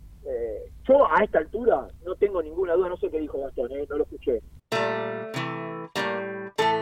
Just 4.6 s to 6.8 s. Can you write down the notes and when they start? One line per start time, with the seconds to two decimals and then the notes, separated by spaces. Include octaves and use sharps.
4.72 A#2 G3 A3
5.34 C3 E3 A3
5.95 A2 E3 G3 A#3
6.58 A2 E3 A3 A4